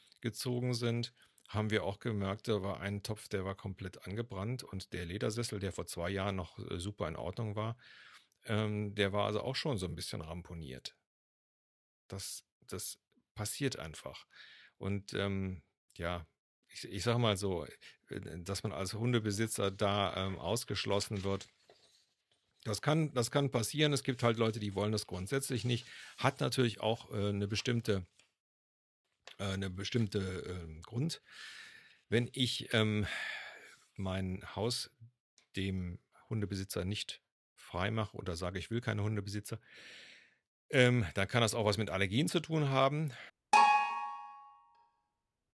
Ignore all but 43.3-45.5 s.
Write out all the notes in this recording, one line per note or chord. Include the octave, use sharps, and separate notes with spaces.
G#5 A#5 C#6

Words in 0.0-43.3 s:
gezogen sind, haben wir auch gemerkt, da war ein Topf, der war komplett angebrannt und der Ledersessel, der vor zwei Jahren noch äh, super in Ordnung war, ähm, der war also auch schon so ein bisschen ramponiert. Das, das passiert einfach. Und ähm, ja, ich, ich sage mal so, äh, dass man als Hundebesitzer da ähm, ausgeschlossen wird. Das kann, das kann passieren. Es gibt halt Leute, die wollen das grundsätzlich nicht. Hat natürlich auch äh, eine bestimmte äh, eine bestimmte äh, Grund. Wenn ich ähm, mein Haus dem Hundebesitzer nicht frei mache oder sage, ich will keine Hundebesitzer, ähm, dann kann das auch was mit Allergien zu tun haben.